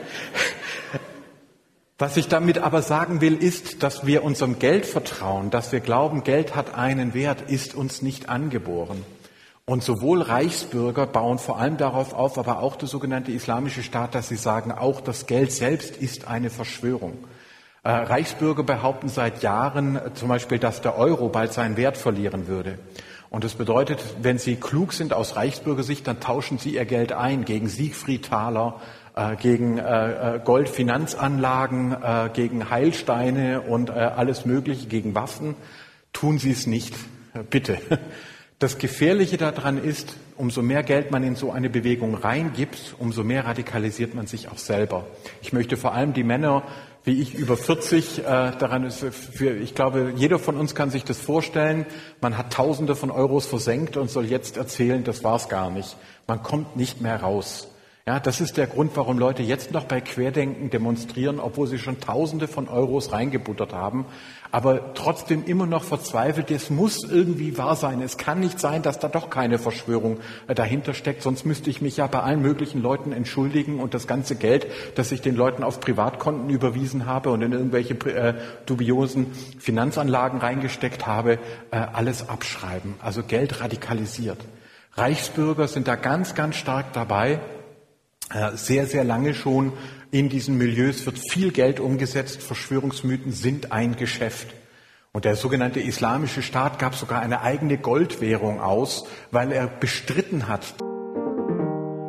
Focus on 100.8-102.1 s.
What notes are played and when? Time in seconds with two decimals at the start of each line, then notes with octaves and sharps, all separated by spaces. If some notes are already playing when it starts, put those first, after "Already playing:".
Already playing: G3 A#3
101.15 A#3 D4
101.26 A3 C4
101.37 G3 A#3
101.48 F3 A3
101.59 D#3 G3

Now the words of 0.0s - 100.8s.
Was ich damit aber sagen will, ist, dass wir unserem Geld vertrauen, dass wir glauben, Geld hat einen Wert, ist uns nicht angeboren. Und sowohl Reichsbürger bauen vor allem darauf auf, aber auch der sogenannte Islamische Staat, dass sie sagen, auch das Geld selbst ist eine Verschwörung. Äh, Reichsbürger behaupten seit Jahren äh, zum Beispiel, dass der Euro bald seinen Wert verlieren würde. Und das bedeutet, wenn Sie klug sind aus Reichsbürgersicht, dann tauschen Sie Ihr Geld ein gegen Siegfried Thaler, gegen Goldfinanzanlagen, gegen Heilsteine und alles Mögliche, gegen Waffen. Tun Sie es nicht, bitte. Das Gefährliche daran ist, umso mehr Geld man in so eine Bewegung reingibt, umso mehr radikalisiert man sich auch selber. Ich möchte vor allem die Männer wie ich über 40 äh, daran ist für ich glaube jeder von uns kann sich das vorstellen man hat Tausende von Euros versenkt und soll jetzt erzählen das war's gar nicht man kommt nicht mehr raus ja, das ist der Grund, warum Leute jetzt noch bei Querdenken demonstrieren, obwohl sie schon Tausende von Euros reingebuttert haben, aber trotzdem immer noch verzweifelt. Es muss irgendwie wahr sein. Es kann nicht sein, dass da doch keine Verschwörung äh, dahinter steckt. Sonst müsste ich mich ja bei allen möglichen Leuten entschuldigen und das ganze Geld, das ich den Leuten auf Privatkonten überwiesen habe und in irgendwelche äh, dubiosen Finanzanlagen reingesteckt habe, äh, alles abschreiben. Also Geld radikalisiert. Reichsbürger sind da ganz, ganz stark dabei sehr, sehr lange schon in diesen Milieus wird viel Geld umgesetzt. Verschwörungsmythen sind ein Geschäft. Und der sogenannte Islamische Staat gab sogar eine eigene Goldwährung aus, weil er bestritten hat,